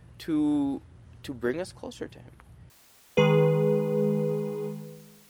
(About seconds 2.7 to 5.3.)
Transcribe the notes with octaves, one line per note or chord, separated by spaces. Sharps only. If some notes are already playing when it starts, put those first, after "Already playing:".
D#3 G#3 G#4 B4